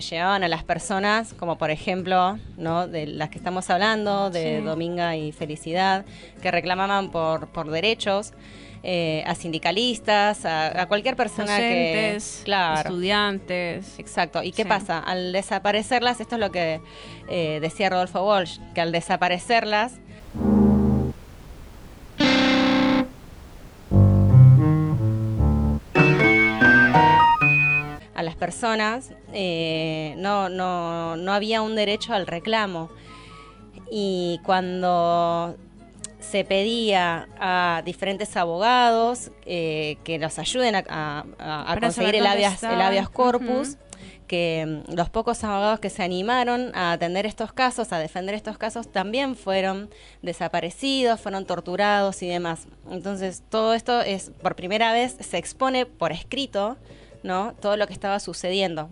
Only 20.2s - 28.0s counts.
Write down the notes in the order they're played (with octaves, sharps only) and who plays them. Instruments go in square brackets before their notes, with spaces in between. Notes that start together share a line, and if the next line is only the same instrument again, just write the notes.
[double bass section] D#2 C3 G#3
[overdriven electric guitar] C4 D4
[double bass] G1
C3
D#3
A2
D2
[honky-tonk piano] D3 D#3 F#3 [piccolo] E7
[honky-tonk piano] A2 A3 [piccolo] C#7
[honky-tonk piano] C2 B2 [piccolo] G6
[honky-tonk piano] G1 D#3 F#5 [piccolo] A#5
[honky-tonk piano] D#6
[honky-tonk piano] D3 [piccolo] D#7